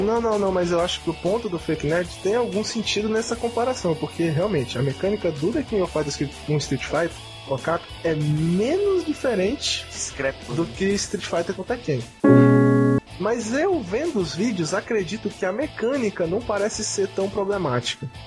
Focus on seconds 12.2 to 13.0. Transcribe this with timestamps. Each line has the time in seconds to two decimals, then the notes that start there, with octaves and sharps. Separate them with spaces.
12.24 B2 G#3 C#4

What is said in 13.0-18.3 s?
Mas eu vendo os vídeos, acredito que a mecânica não parece ser tão problemática.